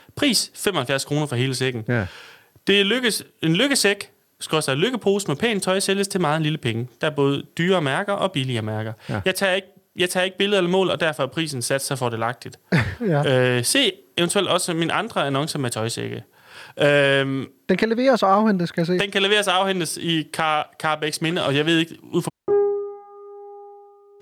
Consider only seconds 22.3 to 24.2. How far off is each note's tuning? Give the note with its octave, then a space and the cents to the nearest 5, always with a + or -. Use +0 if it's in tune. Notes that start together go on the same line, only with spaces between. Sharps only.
G#4 -40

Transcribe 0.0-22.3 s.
Pris 75 kroner for hele sækken. Ja. Det er lykkes, en lykkesæk, skrås af lykkepose med pænt tøj, sælges til meget lille penge. Der er både dyre mærker og billige mærker. Ja. Ja. Jeg, tager ikke, jeg tager ikke billeder eller mål, og derfor er prisen sat så fordelagtigt. ja. Øh, se eventuelt også mine andre annoncer med tøjsække. Øh, Den kan leveres og afhentes, skal jeg se. den kan leveres og afhentes i Car Carbæks Minde, og jeg ved ikke, ud fra